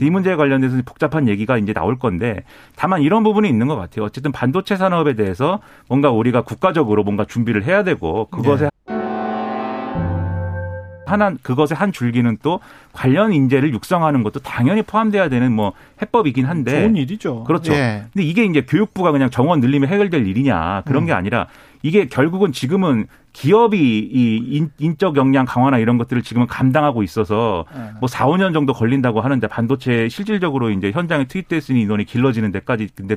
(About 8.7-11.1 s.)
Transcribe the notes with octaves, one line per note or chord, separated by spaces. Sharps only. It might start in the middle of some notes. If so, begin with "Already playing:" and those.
B1 A2 C3 A3 F#4 F#5
F#2 E3 C5